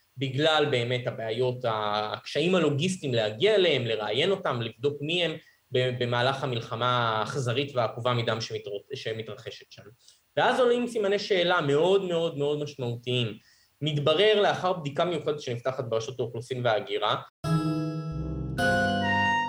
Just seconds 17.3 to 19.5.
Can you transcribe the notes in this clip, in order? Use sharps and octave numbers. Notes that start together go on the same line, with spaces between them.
D#3 E3 E4 G#4
C2
G2 B3 F4 G#4 C5 F#6
A#5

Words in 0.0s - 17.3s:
בגלל באמת הבעיות, הקשיים הלוגיסטיים להגיע אליהם, לראיין אותם, לבדוק מי הם במהלך המלחמה האכזרית והעקובה מדם שמתרחשת שם. ואז עולים סימני שאלה מאוד מאוד מאוד משמעותיים. מתברר לאחר בדיקה מיוחדת שנפתחת ברשות האוכלוסין וההגירה,